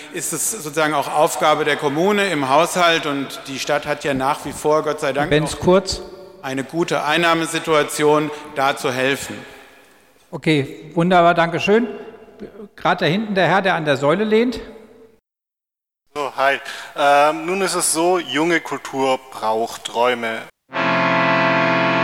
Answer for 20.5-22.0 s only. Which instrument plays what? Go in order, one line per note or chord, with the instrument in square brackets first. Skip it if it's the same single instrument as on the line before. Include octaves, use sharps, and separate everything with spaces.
[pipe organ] C3 F3 A3 C#4 E4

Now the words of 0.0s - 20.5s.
ist es sozusagen auch Aufgabe der Kommune im Haushalt und die Stadt hat ja nach wie vor, Gott sei Dank, kurz. eine gute Einnahmesituation, da zu helfen. Okay, wunderbar, danke schön. Gerade da hinten der Herr, der an der Säule lehnt. So, hi. Ähm, nun ist es so, junge Kultur braucht Räume.